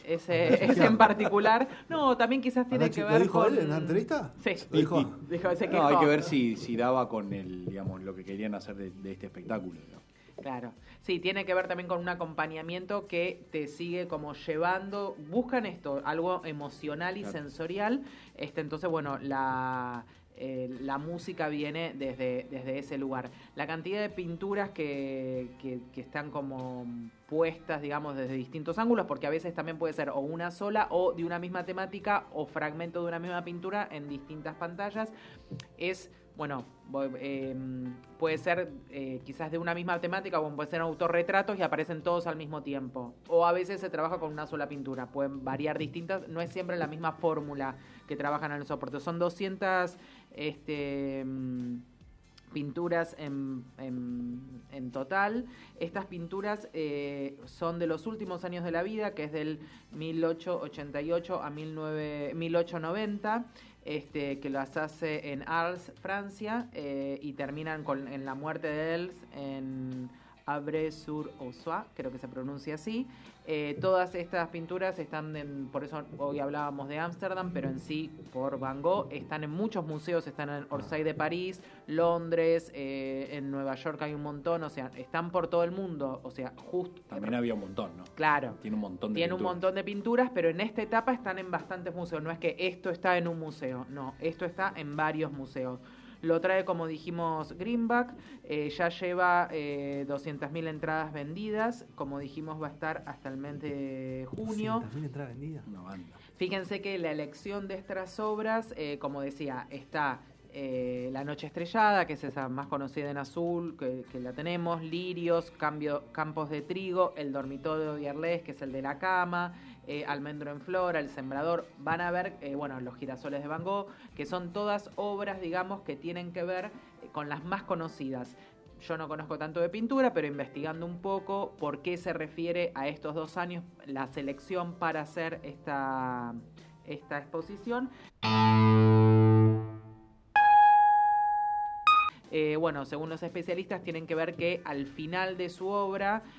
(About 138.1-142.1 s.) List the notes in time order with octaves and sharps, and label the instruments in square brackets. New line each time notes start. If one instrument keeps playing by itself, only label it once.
[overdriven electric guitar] A2 A5
[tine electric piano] G#5
D#6